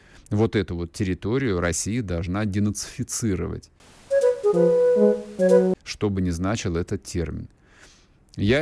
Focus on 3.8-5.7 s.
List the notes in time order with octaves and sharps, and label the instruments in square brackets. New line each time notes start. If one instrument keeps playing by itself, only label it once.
[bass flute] C#5
B4
G#4
[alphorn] F3 [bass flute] B4
[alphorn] G#3
[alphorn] F#3 [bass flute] C#5
[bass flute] B4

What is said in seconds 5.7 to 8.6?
что бы ни значил этот термин. Я